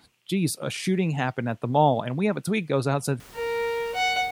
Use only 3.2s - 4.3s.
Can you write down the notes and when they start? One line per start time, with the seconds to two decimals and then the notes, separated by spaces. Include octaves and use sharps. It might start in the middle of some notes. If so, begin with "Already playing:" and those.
3.34 A#4
3.95 F#5